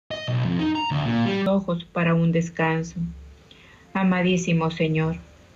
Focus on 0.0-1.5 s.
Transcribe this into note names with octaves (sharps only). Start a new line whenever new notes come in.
D#5
B1
F2
D#4
A#5
D2
A#2
G3